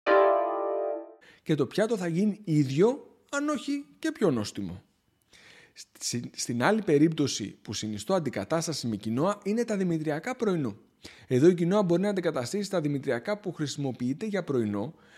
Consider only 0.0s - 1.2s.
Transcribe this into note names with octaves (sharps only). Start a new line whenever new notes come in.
E4 F4 G4 A4 D5 D#5